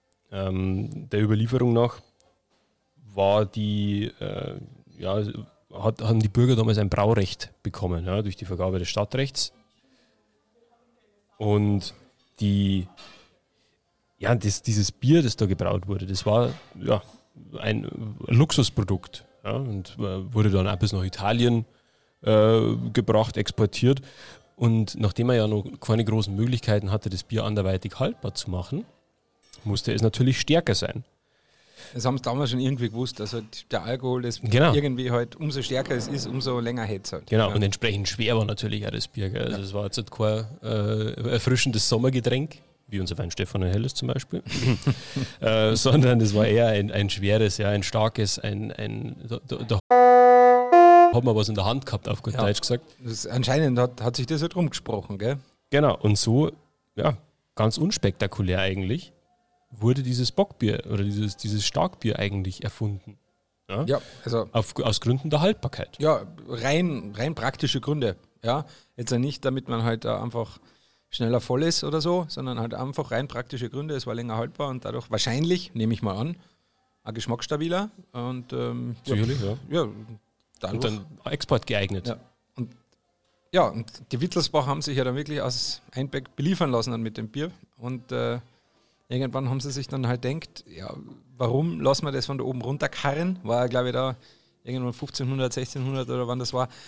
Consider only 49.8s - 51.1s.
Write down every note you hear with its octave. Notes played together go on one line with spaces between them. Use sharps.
B3
F4